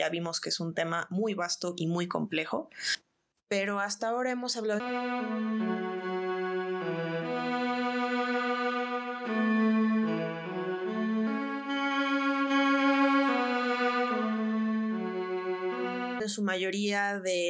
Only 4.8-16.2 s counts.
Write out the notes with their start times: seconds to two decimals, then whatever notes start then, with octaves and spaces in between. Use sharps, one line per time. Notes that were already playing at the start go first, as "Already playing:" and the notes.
Already playing: B3
5.19 A3
5.60 F#3
6.00 F#3
6.81 E3
7.21 B3
9.24 A3
10.05 E3
10.46 F#3
10.86 A3
11.27 C#4
11.67 C#4
12.48 C#4
13.29 B3
14.10 A3
14.91 F#3
15.72 B3